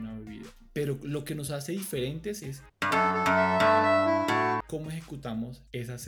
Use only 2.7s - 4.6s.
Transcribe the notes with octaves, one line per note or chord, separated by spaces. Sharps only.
G2
F#2 A4
A4
F#2
E5
G2 A3
E5
E4
A2 F#4